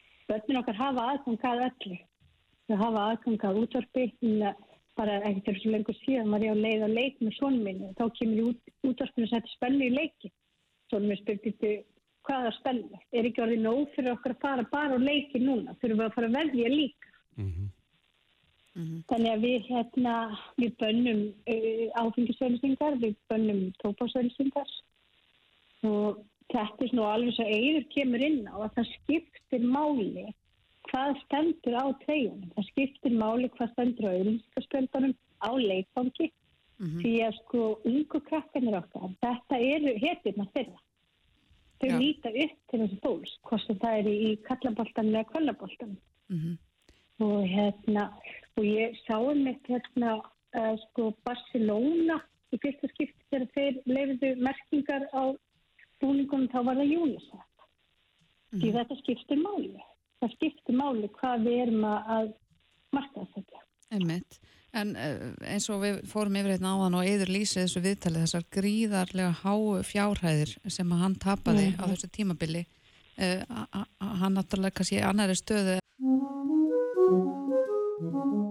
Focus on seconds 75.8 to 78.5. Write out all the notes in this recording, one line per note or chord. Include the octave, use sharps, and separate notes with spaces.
C4
C#4
D#4
B4
F#4
F#3
C#4
C5
G#4
E3
C#4
G#3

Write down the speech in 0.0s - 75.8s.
Börnin okkar hafa aðgang að öllu. Þau hafa aðgang að útvarpi bara ekkert er svo lengur síðan var ég að leik með svonum minni og þá kemur ég út, útvarpinu að setja spennu í leiki svonum minn spyrti hvaða spennu, er ekki orðið nóg fyrir okkur að fara bara á leiki núna þurfum við að fara að velja líka Mm -hmm. Mm -hmm. Þannig að við hérna, við bönnum uh, áfengisauðlisingar, við bönnum tópásauðlisingar og þetta er svona alveg svo eigur kemur inn á að það skiptir máli hvað stendur á treyjunum. Það skiptir máli hvað stendur á auðlisingarspöldunum á leikfangi mm -hmm. því að sko ungu krakkanir okkar, þetta eru hetirna þeirra. Þau Já. líta upp til þessu fólks, hvort það er í kallaboltan eða kvallaboltan Mm og hérna og ég sá um eitt hérna uh, sko Barcelona í fyrsta skipti þegar þeir leifiðu merkingar á búningunum þá var það UNICEF því þetta skiptir máli. Það skiptir máli hvað við erum að- að marka þetta Einmitt. En uh, eins og við fórum yfir hérna áðan og yfir lýsið þessu viðtalið þessar gríðarlega háu fjárhæðir sem hann tapaði á þessu tímabili uh, hann náttúrulega kannski annari stöðu